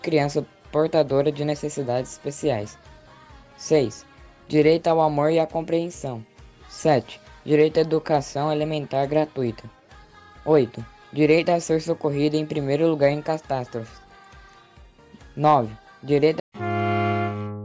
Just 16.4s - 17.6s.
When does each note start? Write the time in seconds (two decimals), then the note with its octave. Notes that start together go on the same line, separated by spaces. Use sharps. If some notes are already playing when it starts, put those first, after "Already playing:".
16.59 G#2 F4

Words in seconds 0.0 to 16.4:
criança portadora de necessidades especiais. 6. Direito ao amor e à compreensão. 7. Direito à educação elementar gratuita. 8. Direito a ser socorrido em primeiro lugar em catástrofes. 9. Direito